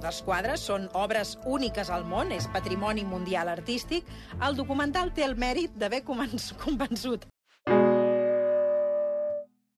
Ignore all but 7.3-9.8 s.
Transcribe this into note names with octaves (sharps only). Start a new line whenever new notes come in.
B2 G#3 D5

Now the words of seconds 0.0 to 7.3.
dels quadres, són obres úniques al món, és patrimoni mundial artístic. El documental té el mèrit d'haver convençut